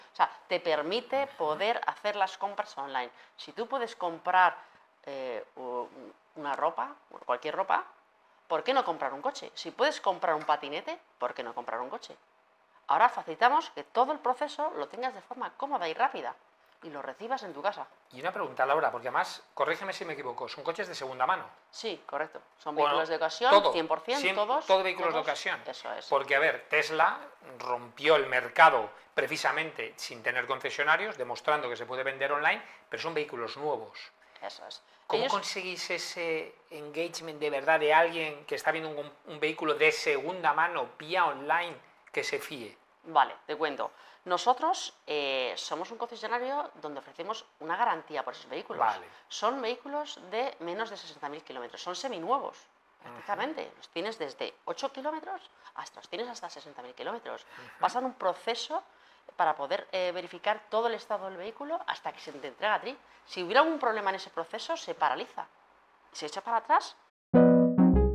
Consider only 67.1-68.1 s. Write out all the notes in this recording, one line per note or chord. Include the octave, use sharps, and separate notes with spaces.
F3 B3 B4 D5 D#5
F#3 C4 D#4
C2 G#4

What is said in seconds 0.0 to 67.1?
O sea, te permite poder hacer las compras online. Si tú puedes comprar eh, una ropa, cualquier ropa, ¿por qué no comprar un coche? Si puedes comprar un patinete, ¿por qué no comprar un coche? Ahora facilitamos que todo el proceso lo tengas de forma cómoda y rápida y lo recibas en tu casa. Y una pregunta, Laura, porque además, corrígeme si me equivoco, son coches de segunda mano. Sí, correcto. Son vehículos de ocasión, 100%, todos. Todo vehículos de ocasión. Eso es. Porque, a ver, Tesla rompió el mercado precisamente sin tener concesionarios, demostrando que se puede vender online, pero son vehículos nuevos. Eso es. ¿Cómo conseguís ese engagement de verdad de alguien que está viendo un, vehículo de segunda mano vía online que se fíe? Vale, te cuento. Nosotros eh, somos un concesionario donde ofrecemos una garantía por esos vehículos. Vale. Son vehículos de menos de 60.000 kilómetros, son seminuevos, prácticamente. Los tienes desde 8 kilómetros hasta los tienes hasta 60.000 kilómetros. Pasan un proceso para poder eh, verificar todo el estado del vehículo hasta que se te entrega a ti. Si hubiera algún problema en ese proceso, se paraliza, se echa para atrás,